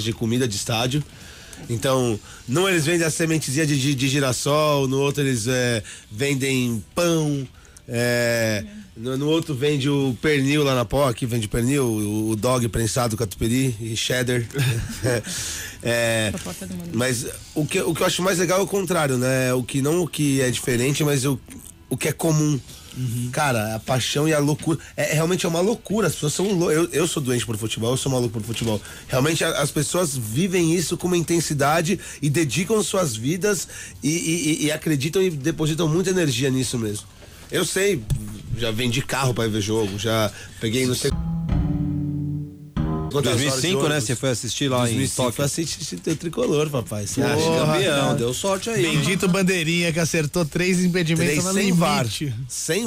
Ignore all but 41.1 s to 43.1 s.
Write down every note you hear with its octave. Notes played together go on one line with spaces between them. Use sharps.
E3
F#2 D3
D#2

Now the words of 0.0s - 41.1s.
de comida de estádio. Então, num eles vendem a sementezinha de, de, de girassol, no outro eles é, vendem pão, é, no, no outro vende o pernil lá na pó, aqui vende pernil, o, o dog prensado catupiry e cheddar. é, mas o que, o que eu acho mais legal é o contrário, né? O que não o que é diferente, mas o, o que é comum. Cara, a paixão e a loucura. É, realmente é uma loucura. As pessoas são lou- eu, eu sou doente por futebol, eu sou maluco por futebol. Realmente a- as pessoas vivem isso com uma intensidade e dedicam suas vidas e- e- e acreditam e depositam muita energia nisso mesmo. Eu sei, já vendi carro pra ir ver jogo, já peguei não sei